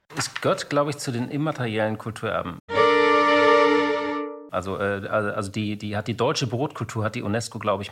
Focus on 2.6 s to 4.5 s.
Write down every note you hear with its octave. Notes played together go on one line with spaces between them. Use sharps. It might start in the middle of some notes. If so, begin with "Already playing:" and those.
D4 A4 A#4 D5